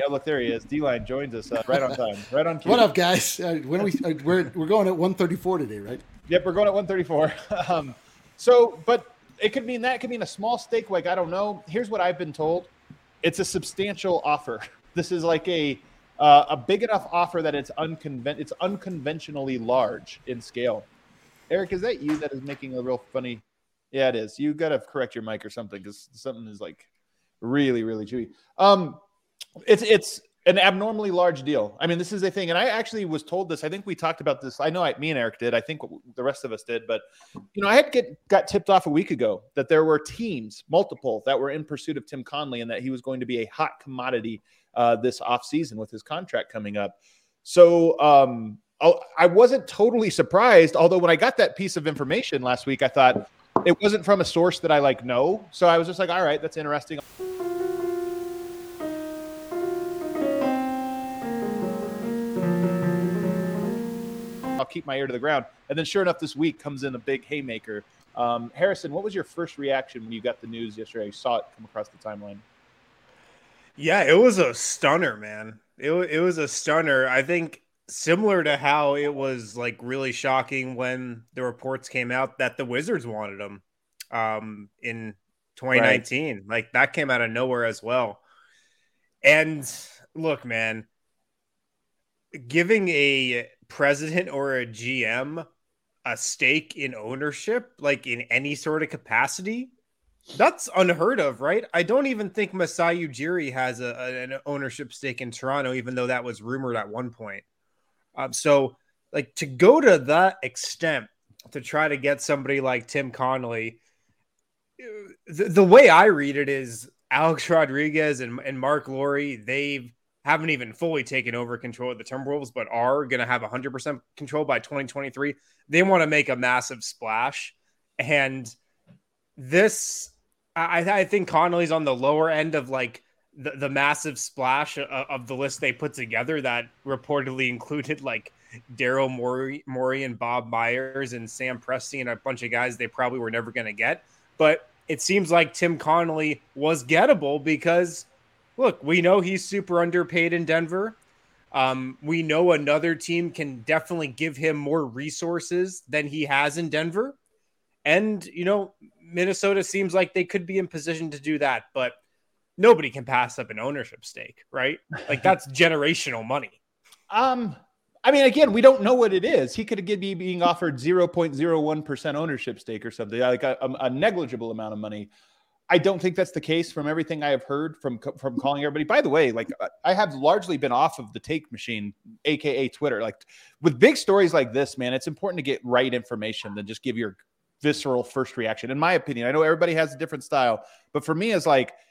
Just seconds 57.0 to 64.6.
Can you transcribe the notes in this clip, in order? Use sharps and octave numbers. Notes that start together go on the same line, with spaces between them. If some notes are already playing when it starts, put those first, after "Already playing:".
F#4
F4
F#4
F4
D#4
F4
F#4
D#4
D#4
C#4
C4
A#3
G#3
F#3
G#3
A#3
F#3
F3
F#3
F3
F#3
G#3
F#3
G#3
G#3
A#3
C4